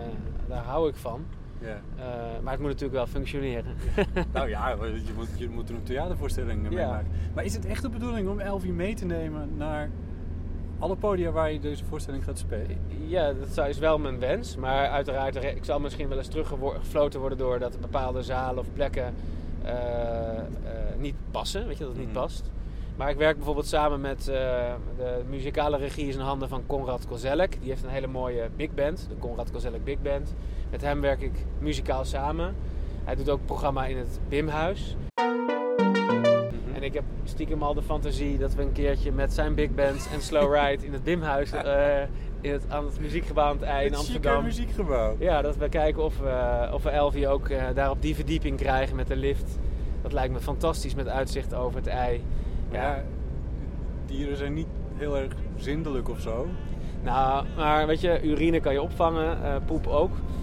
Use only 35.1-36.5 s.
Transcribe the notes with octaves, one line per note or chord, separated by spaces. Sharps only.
B3 A#4
D4 B4
G3 A#4
A#4
A#2 B4
D5